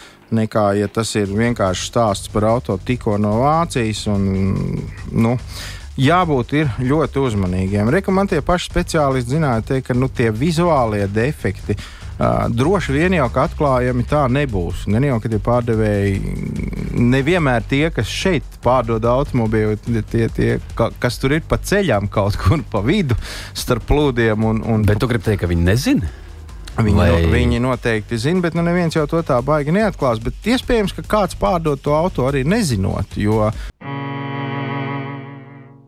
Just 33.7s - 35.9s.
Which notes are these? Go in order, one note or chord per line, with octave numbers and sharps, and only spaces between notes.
A#2 C#3